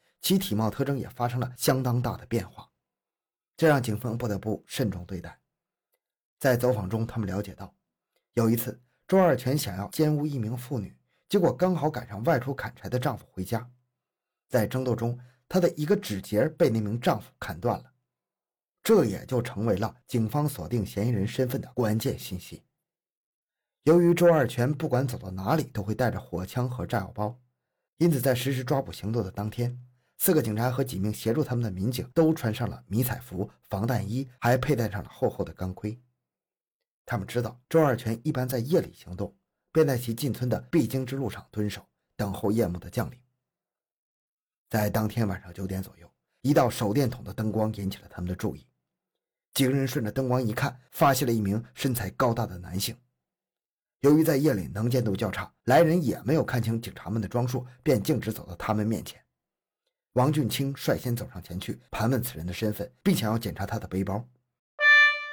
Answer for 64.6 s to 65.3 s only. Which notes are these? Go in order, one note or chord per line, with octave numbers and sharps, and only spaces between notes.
D5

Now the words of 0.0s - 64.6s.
其体貌特征也发生了相当大的变化，这让警方不得不慎重对待。在走访中，他们了解到，有一次周二全想要奸污一名妇女，结果刚好赶上外出砍柴的丈夫回家，在争斗中，她的一个指节被那名丈夫砍断了，这也就成为了警方锁定嫌疑人身份的关键信息。由于周二全不管走到哪里都会带着火枪和炸药包，因此在实施抓捕行动的当天。四个警察和几名协助他们的民警都穿上了迷彩服、防弹衣，还佩戴上了厚厚的钢盔。他们知道周二全一般在夜里行动，便在其进村的必经之路上蹲守，等候夜幕的降临。在当天晚上九点左右，一道手电筒的灯光引起了他们的注意。几个人顺着灯光一看，发现了一名身材高大的男性。由于在夜里能见度较差，来人也没有看清警察们的装束，便径直走到他们面前。王俊清率先走上前去盘问此人的身份，并想要检查他的背包，